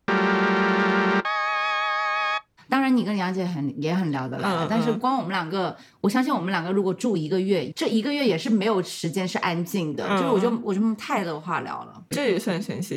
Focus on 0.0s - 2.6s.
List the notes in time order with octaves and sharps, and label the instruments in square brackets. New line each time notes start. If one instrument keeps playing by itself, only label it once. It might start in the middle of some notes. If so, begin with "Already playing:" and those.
[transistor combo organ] F#3 G3 A3 F4 G4 A#4
D#5 G#5 C#6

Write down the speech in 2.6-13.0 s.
当然你跟杨姐很也很聊得来。但是光我们两个，我相信我们两个如果住一个月，这一个月也是没有时间是安静的，就是我就我就太多话聊了，这也算神奇。